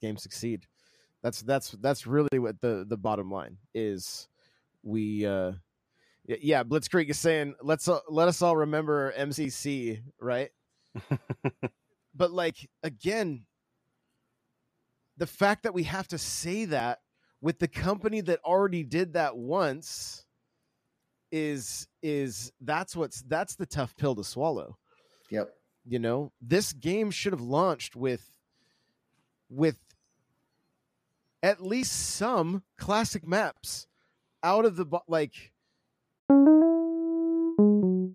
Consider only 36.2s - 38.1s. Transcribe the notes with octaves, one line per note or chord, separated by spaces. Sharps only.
C#4
D#4
E4
G#3
F#3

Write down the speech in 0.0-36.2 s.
game succeed. That's that's that's really what the the bottom line is. We uh yeah, Blitzkrieg is saying let's uh, let us all remember MCC, right? but like again, the fact that we have to say that with the company that already did that once is is that's what's that's the tough pill to swallow yep. you know this game should have launched with with at least some classic maps out of the like